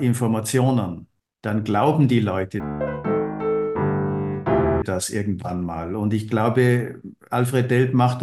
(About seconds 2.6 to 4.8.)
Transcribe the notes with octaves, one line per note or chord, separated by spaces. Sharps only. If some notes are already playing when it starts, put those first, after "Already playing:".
Already playing: D2 D3
C5
B4
G#1 G#2 D#3 A4
A4
A1 G2 D3
E1 D2 C3 E3 F4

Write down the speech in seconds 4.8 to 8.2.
das irgendwann mal. Und ich glaube, Alfred Delp macht